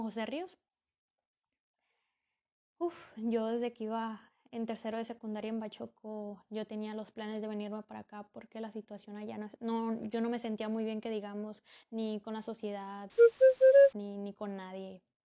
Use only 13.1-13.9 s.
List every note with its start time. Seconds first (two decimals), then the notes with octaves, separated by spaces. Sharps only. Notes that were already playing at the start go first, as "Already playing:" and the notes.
13.19 A#4
13.41 C5
13.61 C5
13.73 C#5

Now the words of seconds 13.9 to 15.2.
ni, ni con nadie,